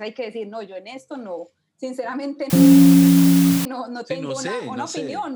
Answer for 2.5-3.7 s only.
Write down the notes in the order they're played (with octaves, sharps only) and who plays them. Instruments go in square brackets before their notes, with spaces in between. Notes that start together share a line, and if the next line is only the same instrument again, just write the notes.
[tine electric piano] F3 C#4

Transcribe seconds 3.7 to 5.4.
no, no tengo una, opinión,